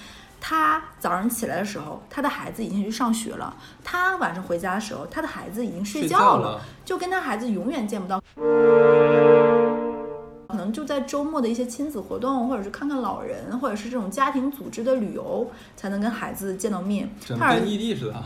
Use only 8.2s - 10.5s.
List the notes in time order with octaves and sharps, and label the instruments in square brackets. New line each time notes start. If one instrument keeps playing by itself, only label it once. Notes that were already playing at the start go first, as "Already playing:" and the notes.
[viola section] D3 A#3 [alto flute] A#4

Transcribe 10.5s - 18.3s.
可能就在周末的一些亲子活动，或者是看看老人，或者是这种家庭组织的旅游，才能跟孩子见到面。他儿子异地似的。